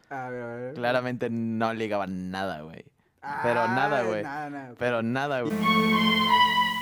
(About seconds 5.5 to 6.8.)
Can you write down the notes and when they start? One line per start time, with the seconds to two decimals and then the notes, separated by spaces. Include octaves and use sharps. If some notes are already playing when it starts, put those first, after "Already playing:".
Already playing: G#2 F3 A3
5.63 C#6
5.97 C6
6.31 B5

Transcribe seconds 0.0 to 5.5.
A ver, a ver. Claramente no ligaba nada, güey. Pero Ah, nada, güey. Nada, nada. Pero nada, güey.